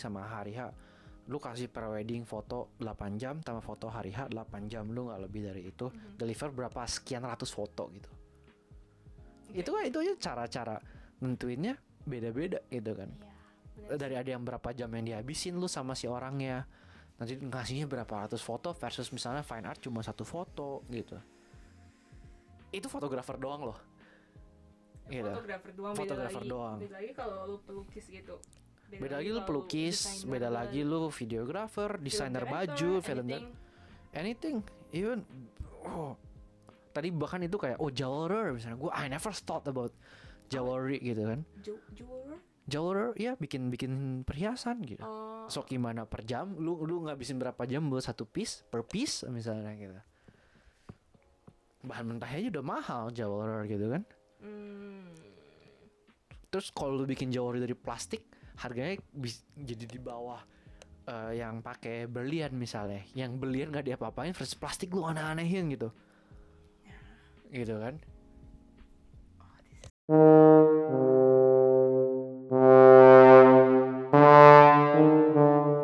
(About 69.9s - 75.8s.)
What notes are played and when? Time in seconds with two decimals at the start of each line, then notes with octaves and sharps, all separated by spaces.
70.10 D#3
70.91 C3
72.52 C3
74.13 D3
74.94 D#3
75.34 D3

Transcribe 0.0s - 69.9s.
sama hari H. Lu kasih pre wedding foto 8 jam sama foto hari H 8 jam lu nggak lebih dari itu deliver berapa sekian ratus foto gitu. Itu kan itu aja cara-cara nentuinnya beda-beda gitu kan. Iya, bener. dari ada yang berapa jam yang dihabisin lu sama si orangnya nanti ngasihnya berapa ratus foto versus misalnya fine art cuma satu foto gitu. Itu fotografer doang loh. Gitu fotografer doang Fotografer beda lagi. doang. beda lagi kalau lu pelukis gitu. Beda lagi lu pelukis beda dan lagi lu videographer film desainer baju film anything. anything. Even oh. Tadi bahkan itu kayak oh jewelry misalnya. Gue I never thought about jewelry gitu kan. Ju- jeweler jewelry ya bikin bikin perhiasan gitu. Oh, so gimana per jam lu lu ngabisin berapa jam buat satu piece? Per piece misalnya gitu. Bahan mentahnya aja udah mahal jewelry gitu kan. Hmm, terus kalau lu bikin jewelry dari plastik harganya bis- jadi di bawah eh, yang pakai berlian misalnya. Yang berlian nggak diapa-apain versus plastik lu aneh-anehin gitu. Gitu kan